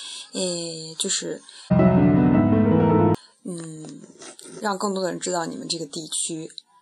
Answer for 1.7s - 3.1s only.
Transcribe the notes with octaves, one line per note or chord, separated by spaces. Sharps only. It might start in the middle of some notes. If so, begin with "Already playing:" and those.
Already playing: C2 F2 D#5
F#3 E5
D3
B3
G#2 E5
A3
A#4
E3 B4
A#4
G#2 A4
F4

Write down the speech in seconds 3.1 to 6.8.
嗯，让更多的人知道你们这个地区，